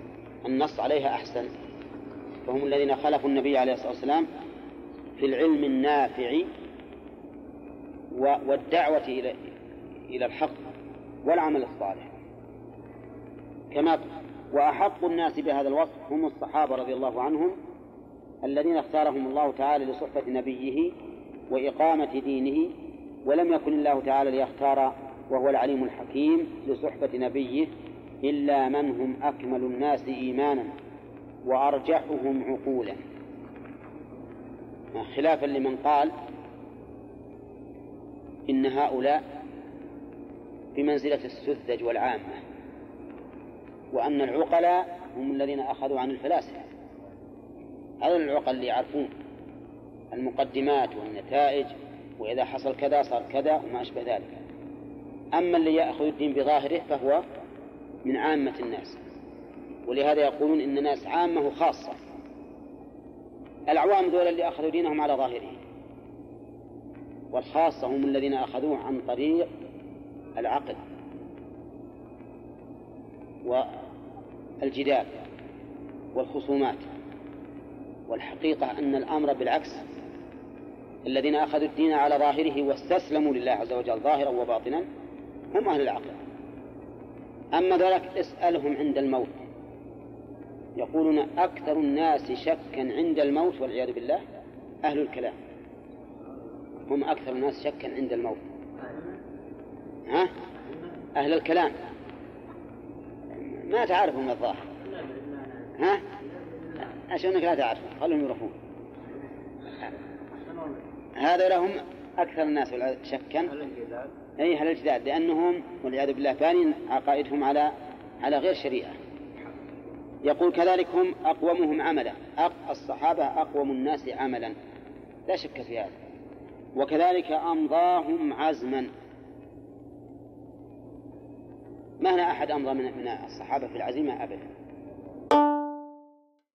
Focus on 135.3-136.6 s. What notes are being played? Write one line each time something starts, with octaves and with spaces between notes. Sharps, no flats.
D4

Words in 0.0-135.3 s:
النص عليها أحسن. فهم الذين خلفوا النبي عليه الصلاة والسلام في العلم النافع والدعوة إلى إلى الحق والعمل الصالح. كما وأحق الناس بهذا الوصف هم الصحابة رضي الله عنهم الذين اختارهم الله تعالى لصحبة نبيه وإقامة دينه ولم يكن الله تعالى ليختار وهو العليم الحكيم لصحبة نبيه إلا من هم أكمل الناس إيمانا وأرجحهم عقولا. خلافا لمن قال إن هؤلاء بمنزلة السذج والعامة وأن العقلاء هم الذين أخذوا عن الفلاسفة. هذا العقل اللي يعرفون المقدمات والنتائج وإذا حصل كذا صار كذا وما أشبه ذلك. أما اللي يأخذ الدين بظاهره فهو من عامة الناس ولهذا يقولون إن الناس عامة وخاصة. العوام دول اللي أخذوا دينهم على ظاهره والخاصة هم الذين أخذوه عن طريق العقل والجدال والخصومات. والحقيقة أن الأمر بالعكس الذين أخذوا الدين على ظاهره واستسلموا لله عز وجل ظاهرا وباطنا هم أهل العقل. أما ذلك اسألهم عند الموت. يقولون أكثر الناس شكا عند الموت والعياذ بالله أهل الكلام. هم أكثر الناس شكا عند الموت. ها؟ أهل الكلام. ما تعرفهم الظاهر. ها؟ عشان لا تعرف خلهم يروحون هذا لهم أكثر الناس شكا. أي أهل الجدال. لأنهم والعياذ بالله بانين عقائدهم على على غير شريعة. يقول كذلك هم أقومهم عملا. الصحابة أقوم الناس عملا. لا شك في هذا. وكذلك أمضاهم عزما. ما هنا أحد أمضى من الصحابة في العزيمة أبدا.